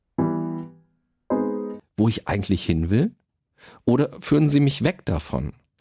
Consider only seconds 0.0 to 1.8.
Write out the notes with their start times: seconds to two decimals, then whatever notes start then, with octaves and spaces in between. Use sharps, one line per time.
0.18 E3 G3 B3
1.30 G#3 B3 D#4 G#4 C5